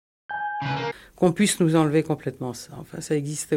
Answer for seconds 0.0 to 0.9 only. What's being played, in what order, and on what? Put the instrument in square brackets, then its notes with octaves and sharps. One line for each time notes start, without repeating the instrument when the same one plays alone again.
[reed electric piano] G#5 G6
[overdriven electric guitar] C#3 B4
A#3